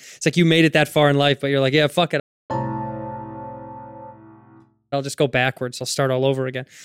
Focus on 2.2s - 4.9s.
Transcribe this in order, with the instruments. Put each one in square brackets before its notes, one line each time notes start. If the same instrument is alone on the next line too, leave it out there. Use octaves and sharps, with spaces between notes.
[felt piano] C2 A2 A#5 [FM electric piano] C5 C#5 A5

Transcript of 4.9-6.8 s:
I'll just go backwards. I'll start all over again.